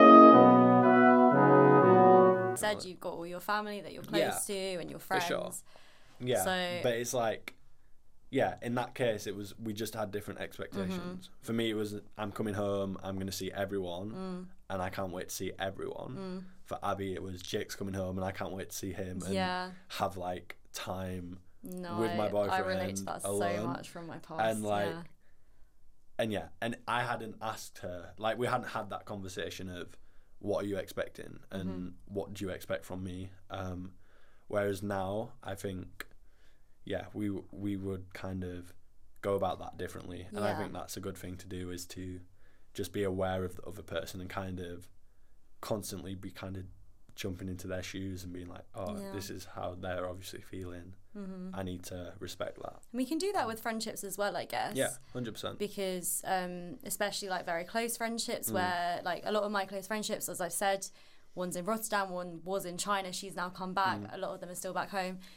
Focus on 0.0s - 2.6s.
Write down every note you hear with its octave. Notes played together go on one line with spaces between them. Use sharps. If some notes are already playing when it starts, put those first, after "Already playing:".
Already playing: A#3 C#4 E4 G#4 D#5
B2 F#3 B3
B3 F#4 B4 E5
C#3 F#3 B3 D#4 G#4
A#2 F#3 B3 F#4